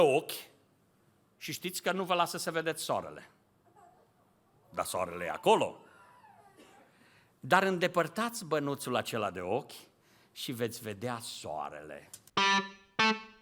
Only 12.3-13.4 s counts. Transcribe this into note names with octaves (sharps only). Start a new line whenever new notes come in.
G3
A3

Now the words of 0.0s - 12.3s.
ochi și știți că nu vă lasă să vedeți soarele. Dar soarele e acolo. Dar îndepărtați bănuțul acela de ochi și veți vedea soarele.